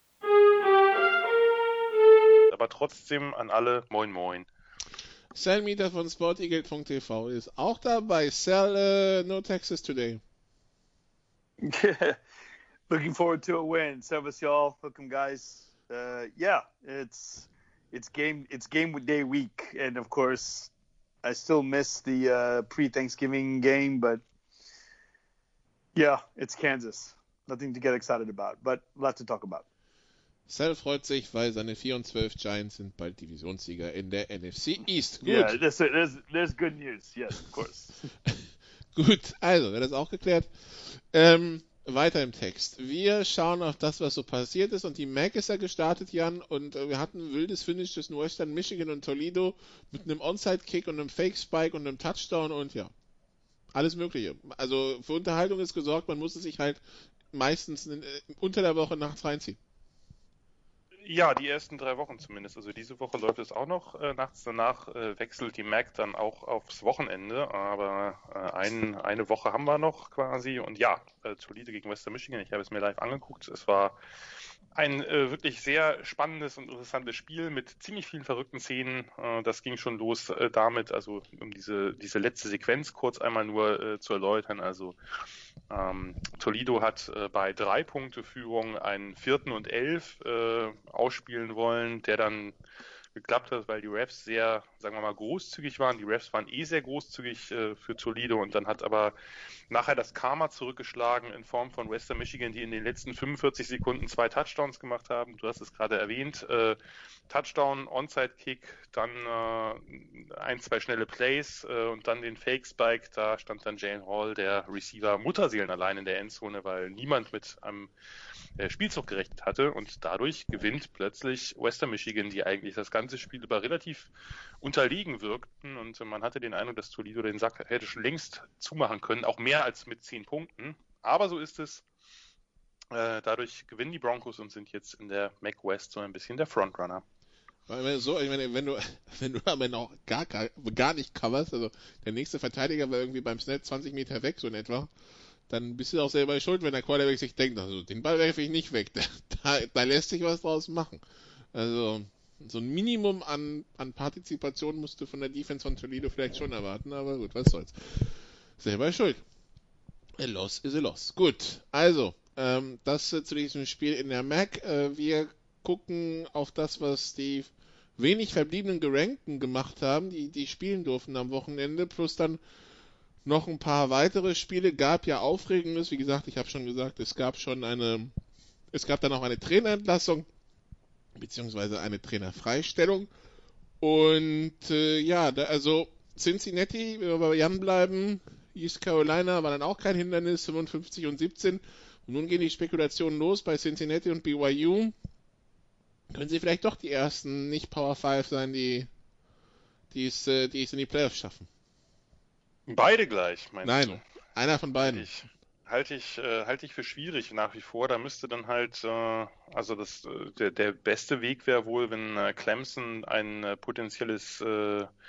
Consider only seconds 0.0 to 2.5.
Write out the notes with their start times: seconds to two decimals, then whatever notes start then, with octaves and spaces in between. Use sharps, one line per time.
0.25 G#4
0.64 G4
0.97 F5
1.28 A#4
1.92 A4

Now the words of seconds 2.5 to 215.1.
Aber trotzdem an alle Moin Moin. Sal Mieter von sporteagle.tv ist auch dabei. Sal, äh, no Texas today. Looking forward to a win. Service y'all. 'em guys. Uh, yeah, it's it's game it's game day week, and of course, I still miss the uh, pre-Thanksgiving game, but yeah, it's Kansas. Nothing to get excited about, but a lot to talk about. Sal freut sich, weil seine 4 und 12 Giants sind bald Divisionssieger in der NFC East. Gut. Yeah, there's, there's there's good news. Yes, of course. Gut, also, wäre das auch geklärt. Ähm, weiter im Text. Wir schauen auf das, was so passiert ist und die MAC ist ja gestartet, Jan, und äh, wir hatten ein wildes Finish zwischen Western Michigan und Toledo mit einem Onside-Kick und einem Fake-Spike und einem Touchdown und ja, alles mögliche. Also für Unterhaltung ist gesorgt, man muss es sich halt meistens äh, unter der Woche nachts reinziehen. Ja, die ersten drei Wochen zumindest. Also diese Woche läuft es auch noch äh, nachts. Danach äh, wechselt die Mac dann auch aufs Wochenende. Aber äh, ein, eine Woche haben wir noch quasi. Und ja, äh, Toledo gegen Western Michigan. Ich habe es mir live angeguckt. Es war ein äh, wirklich sehr spannendes und interessantes Spiel mit ziemlich vielen verrückten Szenen. Äh, das ging schon los äh, damit, also um diese, diese letzte Sequenz kurz einmal nur äh, zu erläutern. Also ähm, Toledo hat äh, bei drei Punkte Führung einen vierten und elf äh, ausspielen wollen, der dann geklappt hat, weil die Refs sehr, sagen wir mal, großzügig waren. Die Refs waren eh sehr großzügig äh, für Toledo und dann hat aber nachher das Karma zurückgeschlagen in Form von Western Michigan, die in den letzten 45 Sekunden zwei Touchdowns gemacht haben. Du hast es gerade erwähnt. Äh, Touchdown, Onside-Kick, dann äh, ein, zwei schnelle Plays äh, und dann den Fake-Spike. Da stand dann Jane Hall, der Receiver, Mutterseelen allein in der Endzone, weil niemand mit einem Spielzug gerechnet hatte und dadurch gewinnt plötzlich Western Michigan, die eigentlich das ganze Spiel über relativ unterlegen wirkten und äh, man hatte den Eindruck, dass Toledo den Sack hätte schon längst zumachen können, auch mehr als mit zehn Punkten. Aber so ist es. Äh, dadurch gewinnen die Broncos und sind jetzt in der MAC West so ein bisschen der Frontrunner. So, ich meine, wenn du, wenn du auch gar, gar, gar nicht coverst, also der nächste Verteidiger war irgendwie beim Snap 20 Meter weg, so in etwa, dann bist du auch selber schuld, wenn der Quarterback sich denkt, also den Ball werfe ich nicht weg, da, da, lässt sich was draus machen. Also, So ein Minimum an, an Partizipation musst du von der Defense von Toledo vielleicht schon erwarten, aber gut, was soll's. Selber schuld. A loss is a loss. Gut, also, ähm, das äh, zu diesem Spiel in der MAC. Äh, wir gucken auf das, was die wenig verbliebenen Gerankten gemacht haben, die, die spielen durften am Wochenende, plus dann noch ein paar weitere Spiele. Gab ja Aufregendes, wie gesagt, ich habe schon gesagt, es gab schon eine, es gab dann auch eine Trainerentlassung, beziehungsweise eine Trainerfreistellung. Und äh, ja, da, also Cincinnati, wenn wir bei Jan bleiben, East Carolina war dann auch kein Hindernis, 55 und 17. Und nun gehen die Spekulationen los bei Cincinnati und BYU können sie vielleicht doch die ersten nicht Power 5 sein, die, die, es, äh, die es in die Playoffs schaffen. Beide gleich, meinst Nein, du? einer von beiden. Ich, halte ich, äh, halte ich für schwierig nach wie vor. Da müsste dann halt, äh, also das, äh, der, der beste Weg wäre wohl, wenn äh, Clemson ein äh, potenzielles äh,